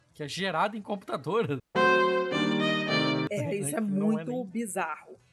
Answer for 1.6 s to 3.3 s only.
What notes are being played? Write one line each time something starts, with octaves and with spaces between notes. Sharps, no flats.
F#3 A3 C4 F#4 C5
D#3 G3 A#3 D4 D5
D#5
C3 D#3 A3 D5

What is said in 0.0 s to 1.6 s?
que é gerada em computador.